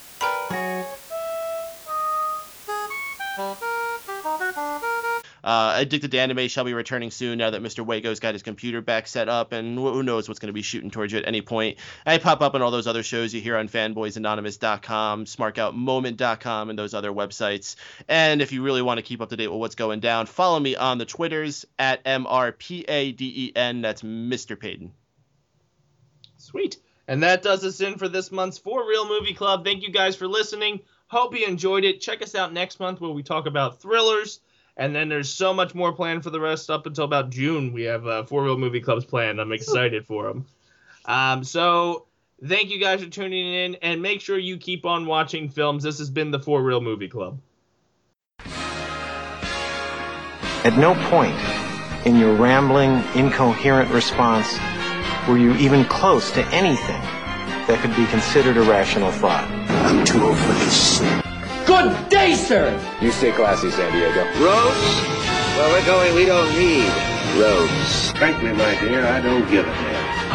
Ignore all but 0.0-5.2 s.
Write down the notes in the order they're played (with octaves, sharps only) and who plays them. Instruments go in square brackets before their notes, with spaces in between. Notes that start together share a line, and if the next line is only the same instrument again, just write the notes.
[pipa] G3 A#4 B4 [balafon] G5 A#5 B5
[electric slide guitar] F#3 F#4 [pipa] G#4 [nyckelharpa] C#5
[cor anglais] E5
D#5
[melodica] G#4
C#6
G5
G3
A#4
G4
D#4
F#4
D4
A#4
A#4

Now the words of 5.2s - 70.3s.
Uh, Addicted to Anime shall be returning soon now that Mr. Wago's got his computer back set up, and who knows what's going to be shooting towards you at any point. I pop up on all those other shows you hear on FanboysAnonymous.com, SmartOutMoment.com, and those other websites. And if you really want to keep up to date with what's going down, follow me on the Twitters at MRPADEN. That's Mr. Payton. Sweet. And that does us in for this month's For Real Movie Club. Thank you guys for listening. Hope you enjoyed it. Check us out next month where we talk about thrillers. And then there's so much more planned for the rest up until about June. We have uh, Four Real Movie Clubs planned. I'm excited for them. Um, so thank you guys for tuning in. And make sure you keep on watching films. This has been the Four Real Movie Club. At no point in your rambling, incoherent response were you even close to anything that could be considered a rational thought. I'm too old for this. Good day, sir. You stay classy, San Diego. Roads? Well, we're going. We don't need roads. Frankly, my dear, I don't give a damn.